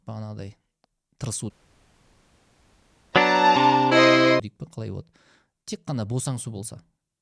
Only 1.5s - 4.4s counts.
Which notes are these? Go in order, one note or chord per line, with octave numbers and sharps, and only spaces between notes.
F#3 B3 D4 A5 A#5
C3 D4
E4 C5 D#5 C6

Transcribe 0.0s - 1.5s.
бағанағыдай тырысу